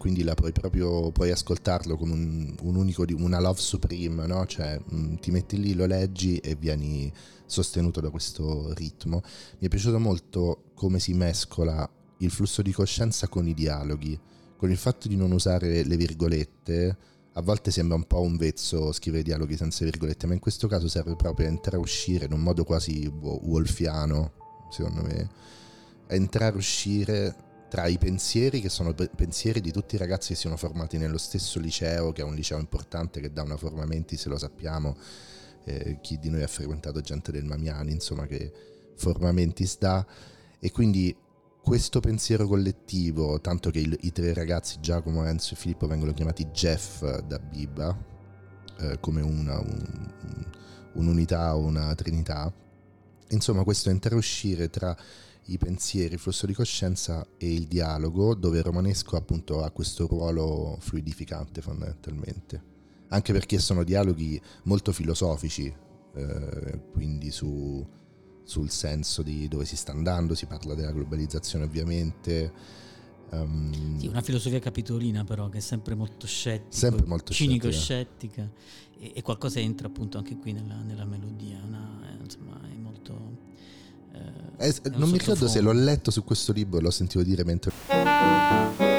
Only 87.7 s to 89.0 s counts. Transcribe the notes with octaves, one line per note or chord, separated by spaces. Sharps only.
C#3 F3 A#3 C#4
D4
G#2 D#3 F#3 B3
A2 F#3 A3
G3 B3 C#4 E4 G#4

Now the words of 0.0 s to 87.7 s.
quindi la puoi proprio puoi ascoltarlo con un, un unico, una love supreme, no? cioè mh, mm, ti metti lì, lo leggi e vieni sostenuto da questo ritmo. Mi è piaciuto molto come si mescola il flusso di coscienza con i dialoghi, con il fatto di non usare le virgolette. A volte sembra un po' un vezzo scrivere dialoghi senza virgolette, ma in questo caso serve proprio a entrare e uscire in un modo quasi wolfiano, secondo me entrare e uscire tra i pensieri che sono pensieri di tutti i ragazzi che siano formati nello stesso liceo, che è un liceo importante che dà una forma menti, se lo sappiamo, eh, chi di noi ha frequentato gente del Mamiani, insomma che forma mentis dà, e quindi questo pensiero collettivo, tanto che il, i tre ragazzi Giacomo, Enzo e Filippo vengono chiamati Jeff da Biba, eh, come una, un, un'unità o una trinità, insomma questo entrare e uscire tra i pensieri, il flusso di coscienza e il dialogo, dove il romanesco appunto ha questo ruolo fluidificante fondamentalmente. Anche perché sono dialoghi molto filosofici, eh, quindi su, sul senso di dove si sta andando, si parla della globalizzazione ovviamente. Um, sì, una filosofia capitolina però che è sempre molto scettica, sempre molto cinico scettica, scettica e, e, qualcosa entra appunto anche qui nella, nella melodia, una, insomma è molto eh, eh, non mi ricordo se l'ho letto su questo libro, l'ho sentito dire mentre